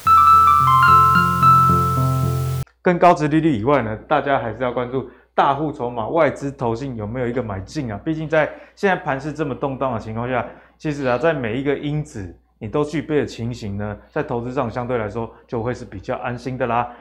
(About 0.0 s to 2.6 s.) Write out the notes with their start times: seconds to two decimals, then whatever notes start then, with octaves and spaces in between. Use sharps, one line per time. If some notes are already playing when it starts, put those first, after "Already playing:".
0.06 F2 E6
0.17 D6
0.27 E6
0.33 F2
0.47 D6
0.60 C3
0.67 C6
0.83 F6
0.88 F2 E6
1.15 F3 F6
1.42 C3 E6
1.70 F2
1.97 C3
2.24 F2